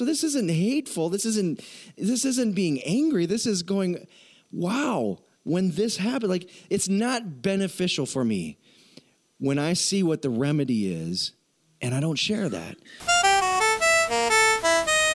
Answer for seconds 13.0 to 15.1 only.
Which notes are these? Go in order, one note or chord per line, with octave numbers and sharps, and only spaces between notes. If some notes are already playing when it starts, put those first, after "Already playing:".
F5
G4
F#4
A4
E5
A#3
A4
E4
D#5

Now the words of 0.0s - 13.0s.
So this isn't hateful. This isn't this isn't being angry. This is going, wow, when this happened, like it's not beneficial for me when I see what the remedy is and I don't share that.